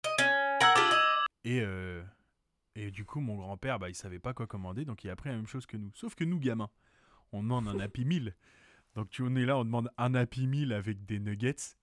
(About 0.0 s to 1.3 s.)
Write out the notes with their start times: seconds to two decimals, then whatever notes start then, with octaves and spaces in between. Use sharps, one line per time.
0.04 D#5
0.18 C#4
0.60 A#4 F#5 E6 G#6 F#7
0.76 D4 F4 G4 D6
0.91 D#5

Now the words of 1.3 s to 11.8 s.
Et, euh, et du coup, mon grand-père, bah, il savait pas quoi commander. Donc, il a pris la même chose que nous. Sauf que nous, gamins, on demande un Happy Meal. Donc, tu on est là, on demande un Happy Meal avec des nuggets.